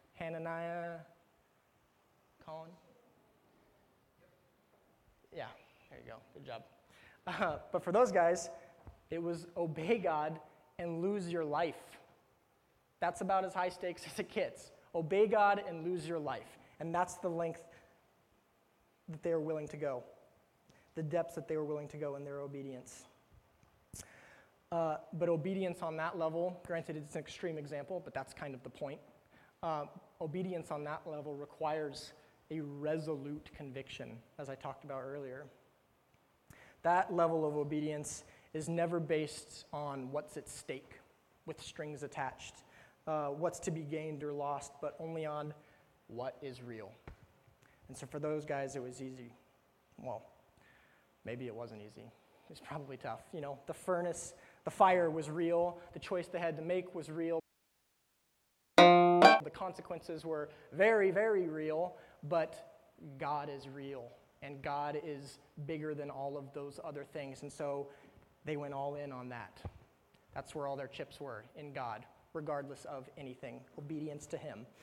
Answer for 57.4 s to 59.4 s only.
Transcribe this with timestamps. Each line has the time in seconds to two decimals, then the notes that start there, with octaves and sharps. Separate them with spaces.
58.78 F3
59.22 A3 G5